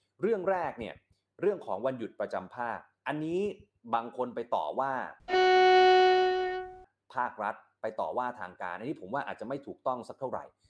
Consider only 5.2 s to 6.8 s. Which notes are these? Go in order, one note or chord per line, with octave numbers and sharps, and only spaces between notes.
F#4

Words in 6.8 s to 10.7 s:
ภาครัฐ ไปต่อว่าทางการ อันนี้ผมว่าอาจจะไม่ถูกต้องสักเท่าไหร่